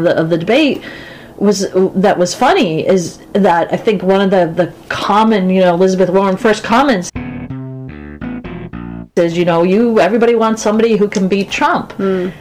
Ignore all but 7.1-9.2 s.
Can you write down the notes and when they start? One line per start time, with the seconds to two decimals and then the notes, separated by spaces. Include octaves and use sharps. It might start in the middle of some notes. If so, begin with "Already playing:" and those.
7.15 D#1 E2 C#3 B3
7.50 C3
7.88 D2
8.21 A1 B3
8.44 E1 B2 F3
8.73 A#1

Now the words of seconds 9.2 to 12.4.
is you know you everybody wants somebody who can beat Trump. Mm.